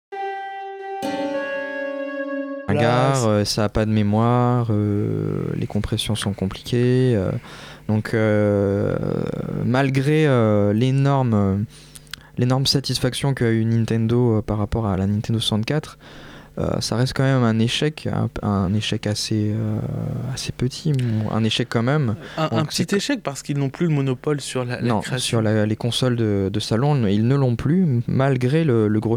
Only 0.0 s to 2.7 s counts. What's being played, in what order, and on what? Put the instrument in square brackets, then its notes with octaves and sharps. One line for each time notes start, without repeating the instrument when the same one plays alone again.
[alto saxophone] G4
G4
[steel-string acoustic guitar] C#4 D4
[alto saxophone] C#5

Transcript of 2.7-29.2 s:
ringard, euh, ça a pas de mémoire, les compressions sont compliquées. donc malgré l'énorme l'énorme satisfaction qu'a eu Nintendo par rapport à la Nintendo 64, euh, ça reste quand même un échec, un, un échec assez, euh, assez petit, un échec quand même. Un, petit échec parce qu'ils n'ont plus le monopole sur la, la non, création. sur la- les consoles de, de salon, ils ne l'ont plus, malgré le, le gros